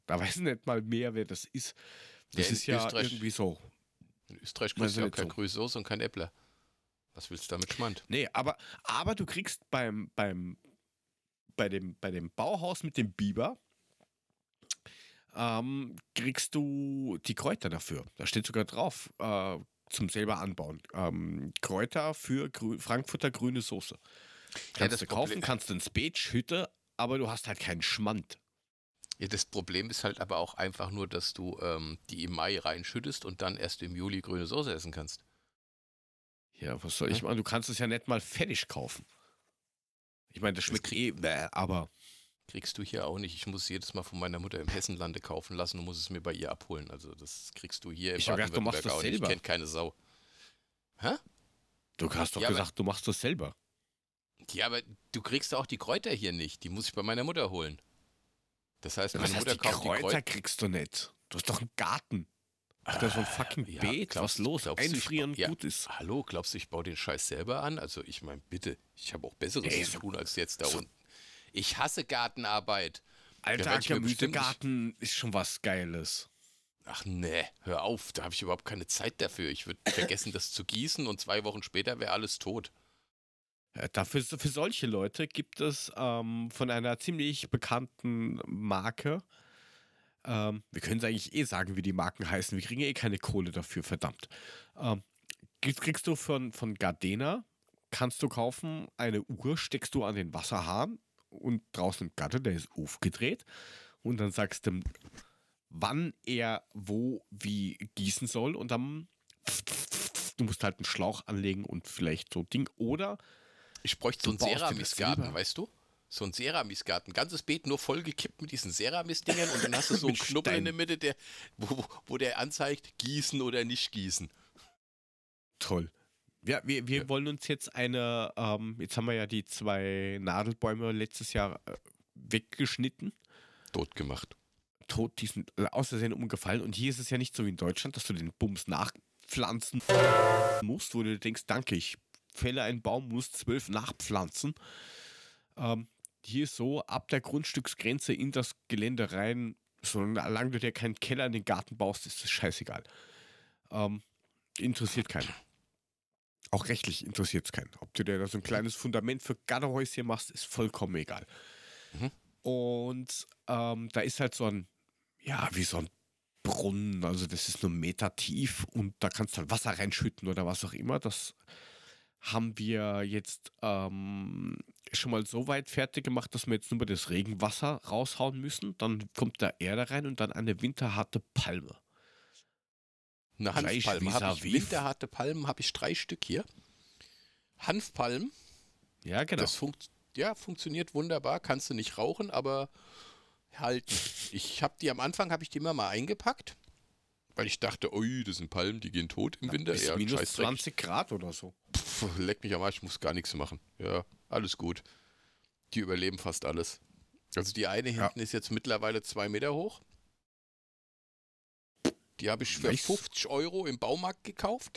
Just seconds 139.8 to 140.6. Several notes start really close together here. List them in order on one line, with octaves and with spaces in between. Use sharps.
G3 F3 C3 A2